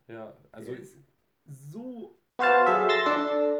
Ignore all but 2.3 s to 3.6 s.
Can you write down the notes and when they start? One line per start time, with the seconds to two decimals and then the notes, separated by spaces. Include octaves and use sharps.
2.39 B3 F#4 C5 F5 A5
2.66 F#3 G#4 A4 E5
2.89 C6 E6 A6 A#6
3.06 D4 A4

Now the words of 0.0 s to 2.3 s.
Ja, also. Er ist so,